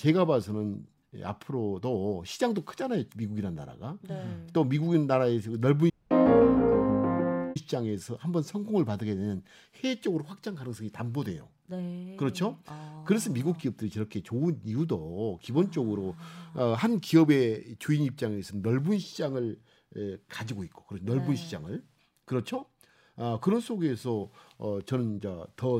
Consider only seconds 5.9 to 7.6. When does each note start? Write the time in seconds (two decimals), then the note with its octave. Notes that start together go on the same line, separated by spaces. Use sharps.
6.11 F3 C4 D#4
6.26 A#1 A#3 C#4
6.41 A#1 C4
6.57 A#1 A#3
6.72 G#2 C4
6.88 G#2
7.04 F3
7.19 F3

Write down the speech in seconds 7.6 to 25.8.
시장에서 한번 성공을 받게 되는 해외 쪽으로 확장 가능성이 담보돼요. 네. 그렇죠? 아. 그래서 미국 기업들이 저렇게 좋은 이유도 기본적으로 어, 한 기업의 주인 입장에서 넓은 시장을 에, 가지고 있고 그런 넓은 네. 시장을 그렇죠? 아, 그런 속에서 어, 저는 이제 더